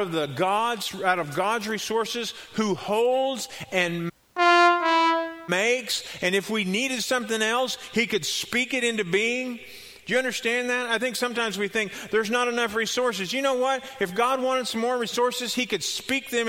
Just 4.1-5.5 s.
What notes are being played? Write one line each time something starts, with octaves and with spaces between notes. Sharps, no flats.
F4
E4